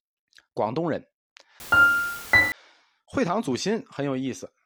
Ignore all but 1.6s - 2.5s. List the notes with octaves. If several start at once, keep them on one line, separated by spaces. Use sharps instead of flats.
F6
B6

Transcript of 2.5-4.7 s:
会堂祖新很有意思，